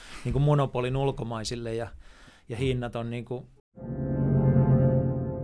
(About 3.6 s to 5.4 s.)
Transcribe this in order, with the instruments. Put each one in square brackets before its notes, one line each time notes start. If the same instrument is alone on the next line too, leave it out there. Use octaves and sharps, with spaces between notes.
[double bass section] F#1 D2 C3 E3 F3